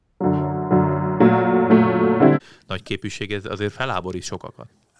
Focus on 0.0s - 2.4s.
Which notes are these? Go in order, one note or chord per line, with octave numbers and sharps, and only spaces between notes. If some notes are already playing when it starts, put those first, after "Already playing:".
F#2 D3 F#3
F#2 D3 F#3
A#2 F#3 A3
A#2 F#3 A3
D3 G3 C4 E4